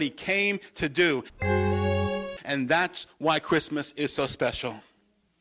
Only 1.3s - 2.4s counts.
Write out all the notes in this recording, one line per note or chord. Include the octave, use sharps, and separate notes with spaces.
F#2 G3 F#4 G#4 C5 G#5
C#5